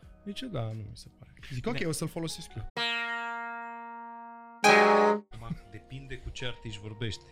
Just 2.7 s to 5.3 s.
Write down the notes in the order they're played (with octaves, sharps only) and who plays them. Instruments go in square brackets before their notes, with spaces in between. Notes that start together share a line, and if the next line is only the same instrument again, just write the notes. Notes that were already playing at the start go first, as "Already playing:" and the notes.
[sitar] A#3
[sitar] G2 F#3 [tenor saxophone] G#3 [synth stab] G5 G#5